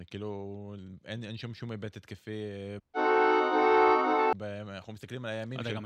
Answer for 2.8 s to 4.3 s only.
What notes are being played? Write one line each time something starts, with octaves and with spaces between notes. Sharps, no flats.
C4 D#4 F#4 A4 F#5
C4 D#4 F#4 A4
C4 D#4 F#4 A4 F#5
A5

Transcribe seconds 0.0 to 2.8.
כאילו, אין אין שם שום היבט התקפי, אה,